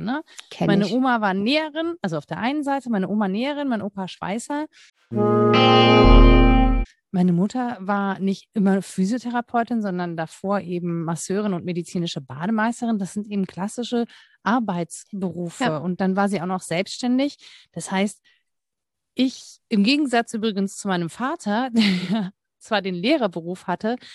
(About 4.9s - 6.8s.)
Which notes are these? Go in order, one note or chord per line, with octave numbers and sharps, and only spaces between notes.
A#2 G#3
C4
E1